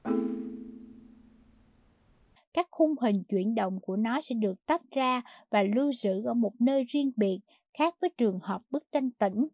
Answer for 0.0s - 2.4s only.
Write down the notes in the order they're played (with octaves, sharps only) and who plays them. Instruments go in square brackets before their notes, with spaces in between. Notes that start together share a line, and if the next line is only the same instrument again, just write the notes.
[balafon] A3 B3 C4 E4 G#4 A4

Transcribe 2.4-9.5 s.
các khung hình chuyển động của nó sẽ được tách ra và lưu giữ ở một nơi riêng biệt, khác với trường hợp bức tranh tĩnh.